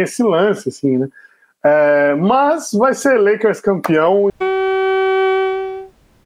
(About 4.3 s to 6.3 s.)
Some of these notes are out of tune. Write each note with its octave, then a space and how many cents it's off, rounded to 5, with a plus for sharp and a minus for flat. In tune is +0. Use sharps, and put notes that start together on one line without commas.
G4 -45